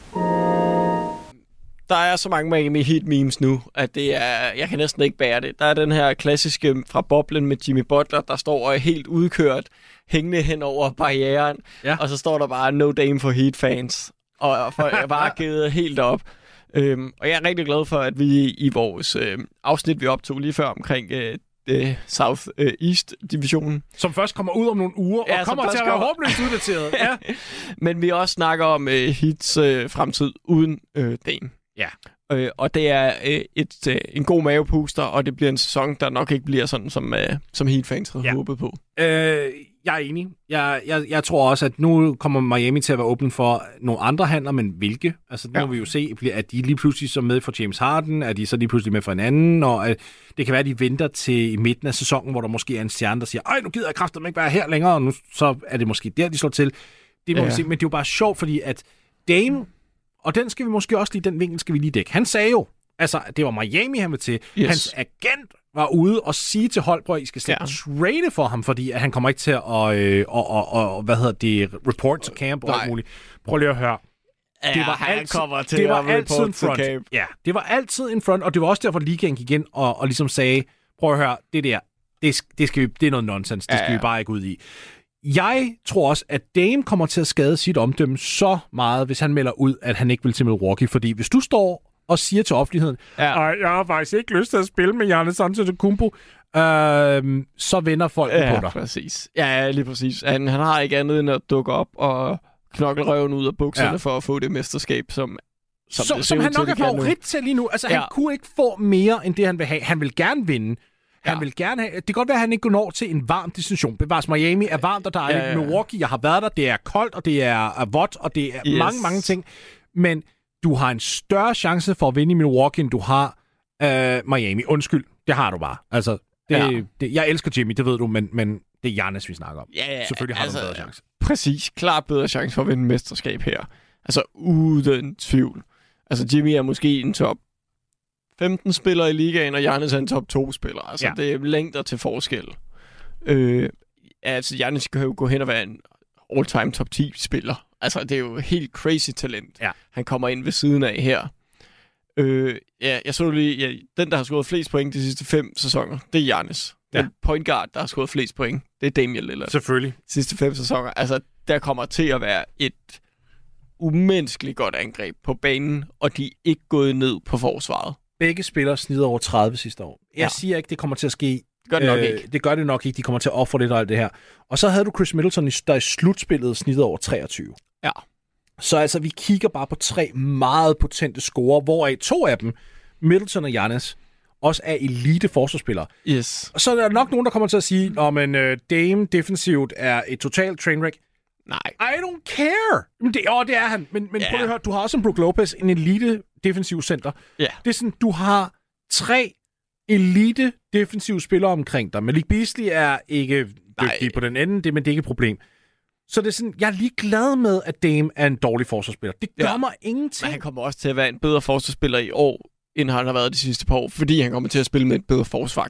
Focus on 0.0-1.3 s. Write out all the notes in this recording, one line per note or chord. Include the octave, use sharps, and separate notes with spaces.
A1 F3 A#3 D#4 G#4 A#5